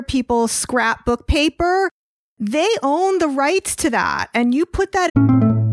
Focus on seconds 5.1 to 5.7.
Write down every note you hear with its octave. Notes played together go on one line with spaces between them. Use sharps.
A2 C#4
C4
A2
A3
A2